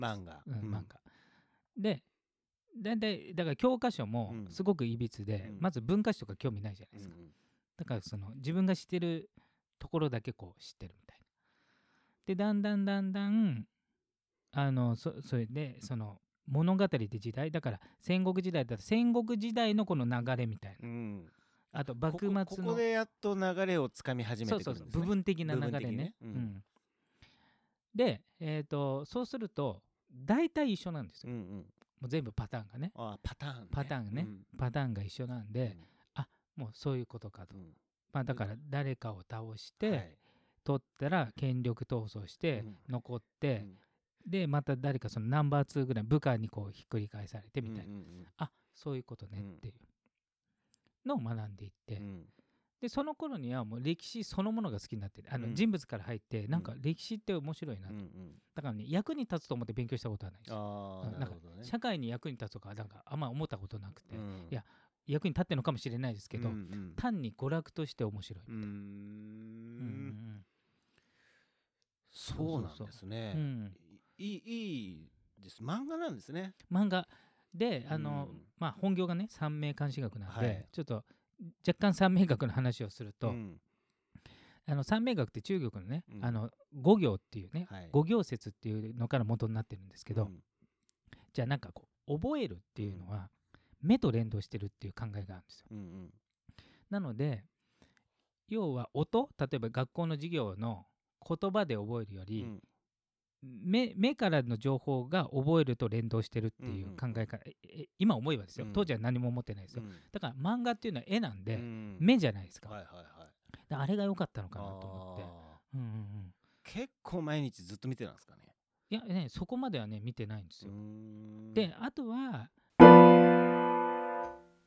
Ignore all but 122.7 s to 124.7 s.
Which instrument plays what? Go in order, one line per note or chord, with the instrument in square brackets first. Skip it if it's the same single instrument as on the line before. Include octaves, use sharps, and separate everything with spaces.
[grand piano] F3 B3 F4 B4 D5